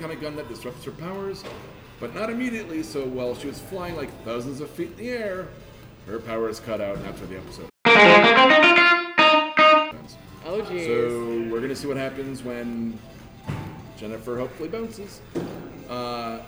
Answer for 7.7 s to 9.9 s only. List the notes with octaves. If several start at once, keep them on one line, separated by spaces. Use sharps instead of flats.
A#3
G#3
F3
G#3
A#3
C4
D#4
F4
F4
D#4
D#4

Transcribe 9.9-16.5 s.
ends. Oh, jeez. So we're gonna see what happens when Jennifer hopefully bounces, uh,